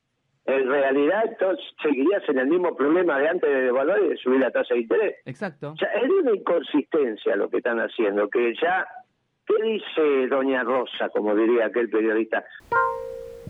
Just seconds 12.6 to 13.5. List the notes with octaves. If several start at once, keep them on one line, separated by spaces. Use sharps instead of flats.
A#4 C5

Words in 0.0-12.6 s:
en realidad entonces seguirías en el mismo problema de antes de devaluar y de subir la tasa de interés. Exacto. O sea, es una inconsistencia lo que están haciendo, que ya ¿Qué dice doña Rosa, como diría aquel periodista?